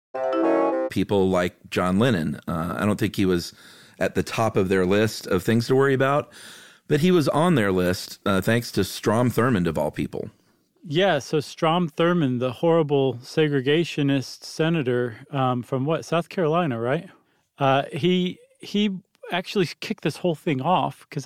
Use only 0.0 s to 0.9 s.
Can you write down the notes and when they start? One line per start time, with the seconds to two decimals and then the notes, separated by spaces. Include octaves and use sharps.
0.15 C3 E5
0.24 F#5
0.33 E4 E5
0.43 D#3 F#3 A3 C#4
0.72 C3